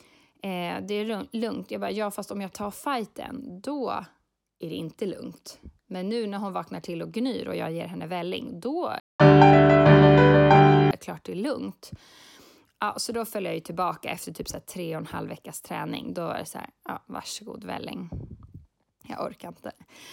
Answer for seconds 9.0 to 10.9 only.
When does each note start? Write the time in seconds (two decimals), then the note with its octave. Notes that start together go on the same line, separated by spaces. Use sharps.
9.20 D2 D3 G3 D5
9.42 G5
9.53 E5
9.70 E5
9.85 D2 D3 G3 D5
10.02 D5
10.18 B4
10.34 D5
10.51 D2 D3 G3 G5